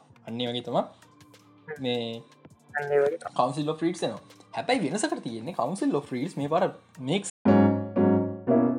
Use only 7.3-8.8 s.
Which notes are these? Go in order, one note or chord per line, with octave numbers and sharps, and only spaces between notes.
G#2 F#3 C#4
G#2 F#3 C#4
B2 A#3 C#4 E4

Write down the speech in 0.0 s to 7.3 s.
අන්නේ වගේ තම මේ කවන්සිල් ්‍රීට්න හැබයි වෙනසකට තියෙන්නේ කවන්සිල් ්‍රීටස් මේ පර මේක්